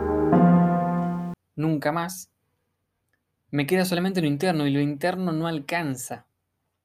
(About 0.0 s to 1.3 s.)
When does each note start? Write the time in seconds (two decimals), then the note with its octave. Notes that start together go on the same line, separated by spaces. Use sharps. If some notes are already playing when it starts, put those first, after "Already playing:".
Already playing: D#2 D#3 G#3
0.32 F3 B3 F4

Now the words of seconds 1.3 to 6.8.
nunca más, me queda solamente lo interno y lo interno no alcanza.